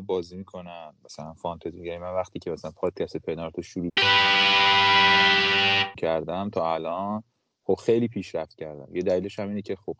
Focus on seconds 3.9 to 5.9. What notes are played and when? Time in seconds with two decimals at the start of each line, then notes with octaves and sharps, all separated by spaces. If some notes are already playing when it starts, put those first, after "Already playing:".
3.98 G4 B4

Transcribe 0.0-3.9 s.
بازی می‌کنن. مثلا فانتزی یعنی من وقتی که مثلا پادکست پنارتو شروع